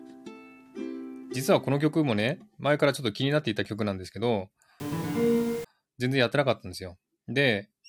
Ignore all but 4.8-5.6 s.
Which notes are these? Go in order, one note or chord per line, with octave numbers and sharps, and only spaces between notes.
D3
E3
D3
A#3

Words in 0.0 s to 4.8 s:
実はこの曲もね、前からちょっと気になっていた曲なんですけど、